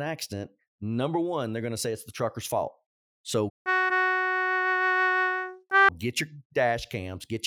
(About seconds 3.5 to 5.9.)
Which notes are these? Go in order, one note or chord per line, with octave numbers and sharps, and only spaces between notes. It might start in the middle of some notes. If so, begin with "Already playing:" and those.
F#4
F#4
G4